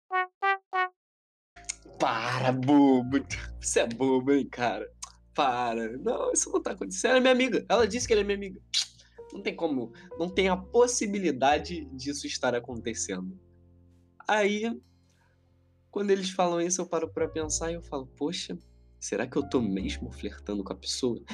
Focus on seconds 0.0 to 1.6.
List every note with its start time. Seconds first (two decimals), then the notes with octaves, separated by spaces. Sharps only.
0.12 F#4
0.43 G4
0.73 F#4